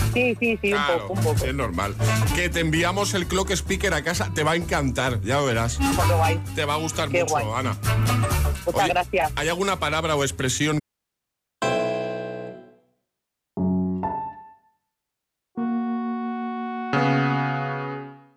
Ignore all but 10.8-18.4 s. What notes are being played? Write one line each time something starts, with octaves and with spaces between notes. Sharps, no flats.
B1 E4 C5 G5
F#2
A5
A#3 F#4
C#3 B3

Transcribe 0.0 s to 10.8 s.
Sí, sí, sí, Claro, un poco, un poco. es normal. Que te enviamos el clock speaker a casa, te va a encantar, ya lo verás. Guay. Te va a gustar Qué mucho, guay. Ana. Muchas Oye, gracias. ¿Hay alguna palabra o expresión